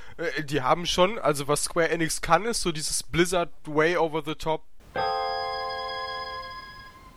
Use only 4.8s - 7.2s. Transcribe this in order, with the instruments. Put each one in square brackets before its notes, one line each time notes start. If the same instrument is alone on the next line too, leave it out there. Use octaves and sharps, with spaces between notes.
[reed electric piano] A4 G5 [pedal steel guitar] C5 F5 D#6 [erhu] C6 [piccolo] G#6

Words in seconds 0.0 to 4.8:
äh, die haben schon, also was Square Enix kann, ist so dieses Blizzard way over the top